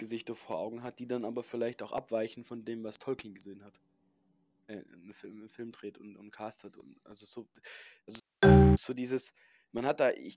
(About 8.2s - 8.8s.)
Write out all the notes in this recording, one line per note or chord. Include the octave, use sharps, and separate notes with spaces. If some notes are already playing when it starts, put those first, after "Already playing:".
D#2 C#3 G3 G4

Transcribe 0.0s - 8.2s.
Gesichter vor Augen hat, die dann aber vielleicht auch abweichen von dem, was Tolkien gesehen hat äh, einen, Film, einen Film dreht und, und castet. Und also so, also